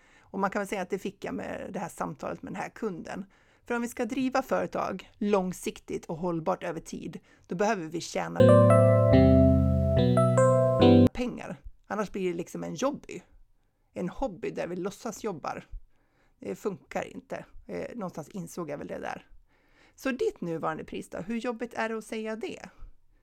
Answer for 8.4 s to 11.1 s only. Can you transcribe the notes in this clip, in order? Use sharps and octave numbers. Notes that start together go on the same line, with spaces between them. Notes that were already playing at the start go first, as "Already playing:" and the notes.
Already playing: A2 F#3 B3 C5
D5
E5
E2 C3 G3 C4
B2 F#3 B3
E5
C5
G2 E3 G3 B3